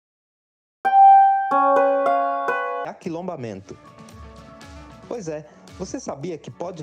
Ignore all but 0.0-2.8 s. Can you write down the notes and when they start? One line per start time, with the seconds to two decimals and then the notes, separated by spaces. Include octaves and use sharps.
0.85 G5
1.51 C#4
1.76 B4
2.06 F5
2.48 B4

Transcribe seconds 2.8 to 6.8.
aquilombamento. Pois é, você sabia que pode